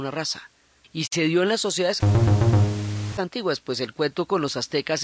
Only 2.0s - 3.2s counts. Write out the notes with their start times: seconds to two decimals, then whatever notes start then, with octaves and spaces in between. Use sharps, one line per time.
2.02 G#2
2.15 A#2
2.27 G#2
2.41 A#2
2.53 G#2